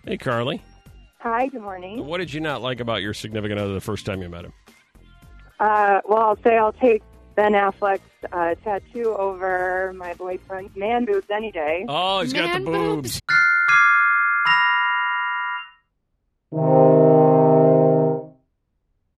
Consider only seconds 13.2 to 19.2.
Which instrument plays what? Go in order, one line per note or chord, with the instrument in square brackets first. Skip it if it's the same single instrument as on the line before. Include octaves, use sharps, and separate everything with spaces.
[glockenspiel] F6 F#6 A6 C7
D6 F6 G#6 C7 D#7
B5 E6 A#6 F7
[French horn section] C3 D#3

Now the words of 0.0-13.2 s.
Hey, Carly, Hi, good morning. what did you not like about your significant other the first time you met him? Uh, well, I'll say I'll take Ben Affleck's uh, tattoo over my boyfriend's man boobs any day. Oh, he's got the boobs.